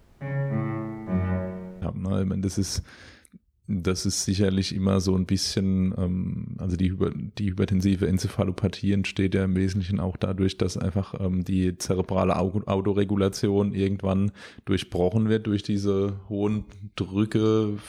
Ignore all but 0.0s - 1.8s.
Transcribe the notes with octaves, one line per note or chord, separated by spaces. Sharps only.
C#3
A2
F#2